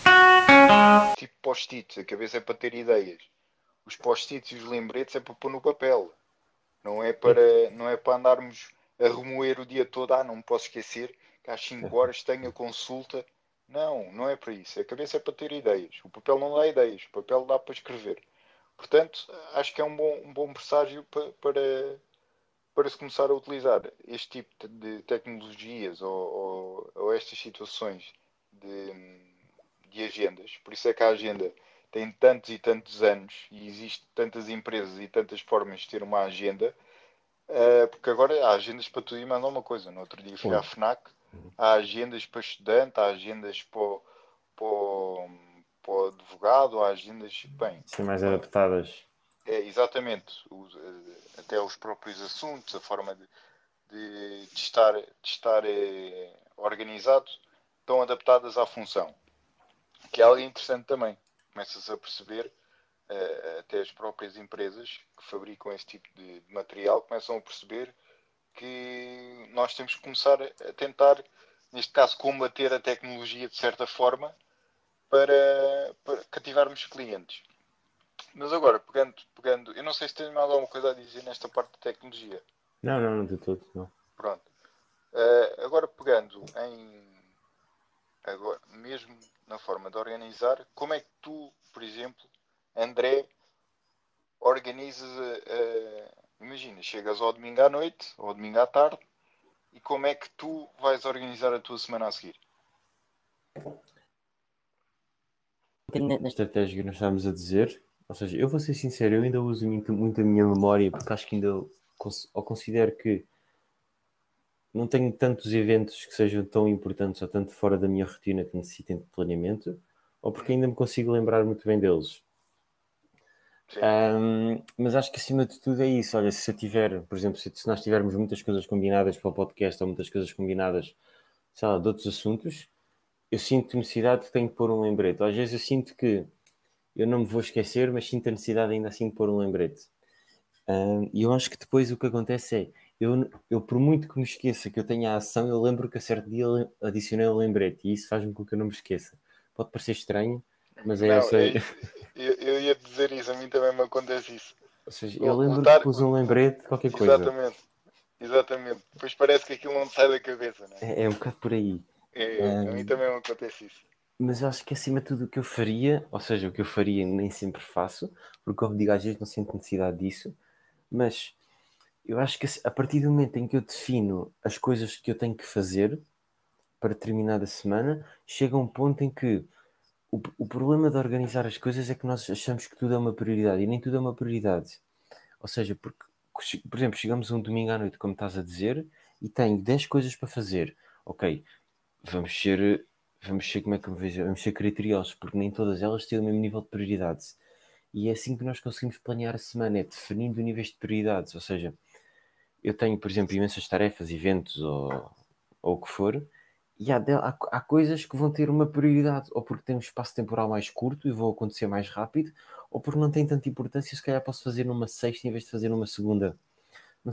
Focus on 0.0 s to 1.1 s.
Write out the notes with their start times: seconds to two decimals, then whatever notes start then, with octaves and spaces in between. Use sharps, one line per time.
0.06 F#4
0.49 C#4
0.69 G#3